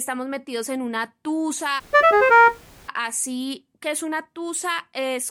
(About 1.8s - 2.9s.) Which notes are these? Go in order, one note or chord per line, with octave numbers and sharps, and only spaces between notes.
D5
E5
G#4
C5
A#4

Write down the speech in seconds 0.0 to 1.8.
estamos metidos en una tusa